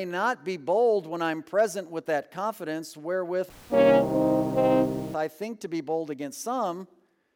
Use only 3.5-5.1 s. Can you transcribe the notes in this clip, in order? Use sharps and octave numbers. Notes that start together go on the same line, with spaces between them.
C2 C3 D#3 A#3 C#4
C4 D#4
C4 D#4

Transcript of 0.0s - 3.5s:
not be bold when I'm present with that confidence wherewith